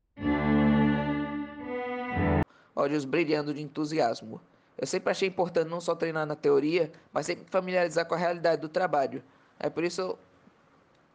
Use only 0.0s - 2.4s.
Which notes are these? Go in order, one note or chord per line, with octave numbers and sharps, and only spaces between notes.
D2 D3 A3 D4
B3
E2 D3 G3